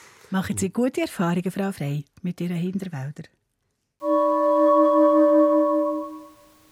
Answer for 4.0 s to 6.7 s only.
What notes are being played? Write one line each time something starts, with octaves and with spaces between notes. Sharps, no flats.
D#4 D5 B5 C#6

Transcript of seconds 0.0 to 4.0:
Machen Sie gute Erfahrungen, Frau Frey, mit Ihren Hinterwäldern?